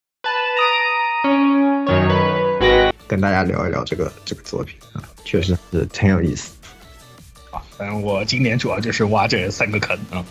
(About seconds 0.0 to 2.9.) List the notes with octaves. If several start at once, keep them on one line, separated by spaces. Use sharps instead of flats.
B4 A5
A#5 D#6 D7
C#4
F#2 D#3 C#5
B4
G#1 G#3 F#4 B4 G5 A#6